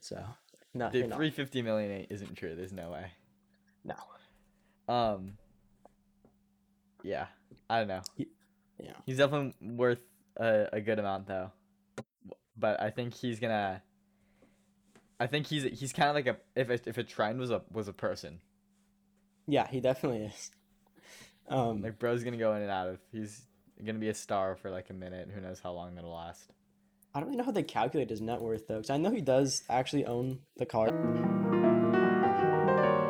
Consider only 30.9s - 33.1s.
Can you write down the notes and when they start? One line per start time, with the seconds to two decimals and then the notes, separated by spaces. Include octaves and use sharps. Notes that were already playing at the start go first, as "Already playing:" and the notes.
Already playing: E3 D#4
31.03 A#2
31.24 G3
31.43 A#3
31.52 F4
31.63 A#2 E4
31.83 A#2
31.93 F#4
32.03 G3
32.23 G2 G4
32.39 D#3 F#4
32.53 A#4
32.63 G3 C5
32.78 D5
32.83 A#3 C#5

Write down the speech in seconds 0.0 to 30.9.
So no, three fifty million ain't- isn't true. There's no way. No, Um. Yeah, I don't know. yeah. He's definitely worth a, a good amount though. But I think he's gonna. I think he's he's kind of like a if a, if a trend was a was a person Yeah, he definitely is. Um, like bro's gonna go in and out of he's gonna be a star for like a minute who knows how long that'll last. I don't really know how they calculate his net worth though, because I know he does actually own the cars.